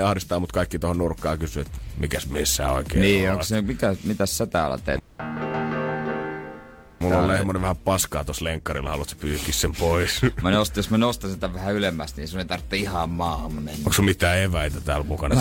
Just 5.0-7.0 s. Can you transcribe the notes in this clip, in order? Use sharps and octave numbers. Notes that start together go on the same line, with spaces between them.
D#2
D#3 A3 C4 G4
D#2
D#3 A3 C4 G4
D#2
D#3 A3 C4 G4